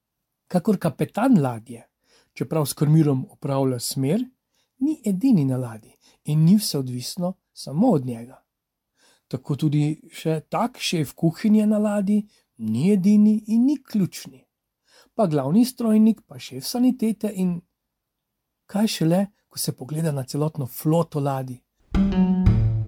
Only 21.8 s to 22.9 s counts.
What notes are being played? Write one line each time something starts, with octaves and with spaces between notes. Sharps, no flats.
G3
F#3
A2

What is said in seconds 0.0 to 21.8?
Kakor kapetan ladje, čeprav s krmirom upravlja smer, ni edini na ladji in ni vse odvisno samo od njega. Tako tudi še tak šef kuhinje na ladji ni edini in ni ključni pa glavni strojnik, pa šef sanitete in kaj šele, ko se pogleda na celotno floto ladij,